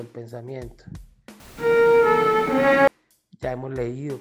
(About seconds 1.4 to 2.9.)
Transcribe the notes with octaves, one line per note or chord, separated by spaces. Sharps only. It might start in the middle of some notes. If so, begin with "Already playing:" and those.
A#4
A4
C#4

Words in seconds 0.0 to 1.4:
del pensamiento.